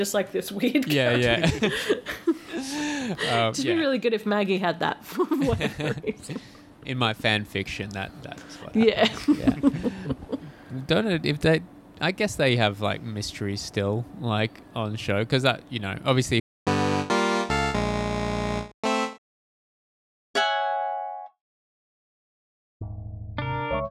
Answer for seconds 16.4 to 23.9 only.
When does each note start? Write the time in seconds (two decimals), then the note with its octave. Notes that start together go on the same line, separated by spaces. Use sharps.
16.67 G2 D3 B3
17.10 G3 A#3 F4
17.49 C#2 A4 F5
17.74 A#1 G#3
18.84 A3 C4 E5
20.35 C#5 E5 F#5 G#5
22.81 D#1 G#2
23.38 C3 D4 A#4 A#5
23.71 C2 C#3 G#3 C#5 E5 C#6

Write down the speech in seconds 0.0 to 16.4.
Just like this weird. yeah, gun. yeah. um, It'd yeah. be really good if Maggie had that for whatever reason. in my fan fiction that that's what Yeah. happened. yeah don't know if they i guess they have like mysteries still like on show because that you know obviously